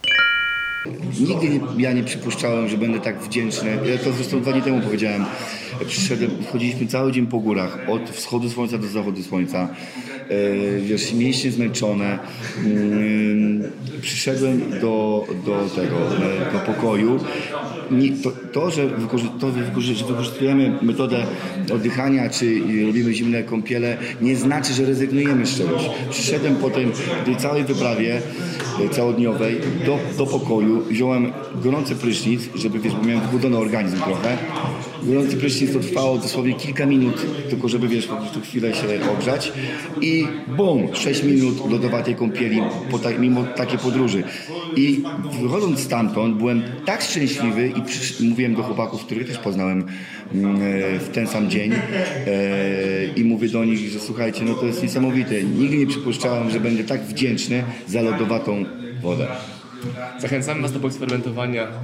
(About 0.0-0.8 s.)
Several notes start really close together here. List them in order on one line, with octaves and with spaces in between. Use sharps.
F#7 D7 G#6 A#6 F6